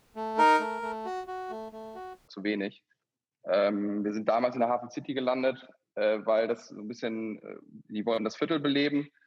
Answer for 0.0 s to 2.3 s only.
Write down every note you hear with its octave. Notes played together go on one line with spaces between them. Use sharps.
A3
D#4 A#4
A3
A3
F#4
F#4
A3
A3
F#4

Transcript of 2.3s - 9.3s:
zu wenig. Ähm, wir sind damals in der Hafen City gelandet, weil das so ein bisschen, äh, die wollten das Viertel beleben